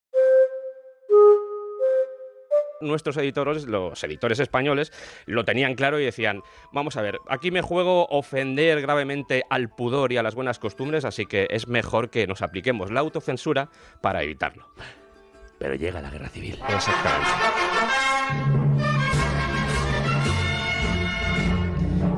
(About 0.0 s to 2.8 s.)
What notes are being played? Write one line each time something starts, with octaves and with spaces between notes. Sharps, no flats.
C5
G#4
C5
D5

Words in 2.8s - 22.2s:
nuestros editores, los editores españoles, lo tenían claro y decían, vamos a ver, aquí me juego ofender gravemente al pudor y a las buenas costumbres, así que es mejor que nos apliquemos la autocensura para evitarlo. Pero llega la guerra civil.